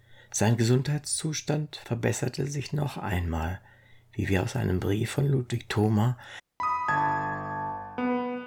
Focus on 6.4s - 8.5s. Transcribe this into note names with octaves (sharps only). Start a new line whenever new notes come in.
B5 D#6
G1 A5 G#6
B3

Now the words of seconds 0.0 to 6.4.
Sein Gesundheitszustand verbesserte sich noch einmal, wie wir aus einem Brief von Ludwig Thoma,